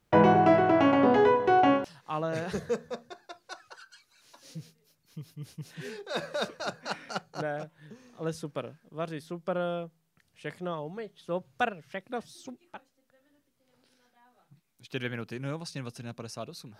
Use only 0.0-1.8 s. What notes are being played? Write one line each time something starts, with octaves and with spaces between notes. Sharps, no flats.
G#2 E3 B4
F#4
F#4
E4
F#4
E4
C#4
C#4
B3
G#4
B4
F#4
C#4